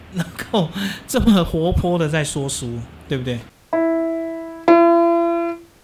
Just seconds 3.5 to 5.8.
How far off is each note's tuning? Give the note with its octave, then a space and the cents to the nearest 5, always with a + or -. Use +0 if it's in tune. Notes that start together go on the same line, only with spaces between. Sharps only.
E4 -5
E4 +45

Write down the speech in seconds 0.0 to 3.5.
能够这么活泼的在说书，对不对？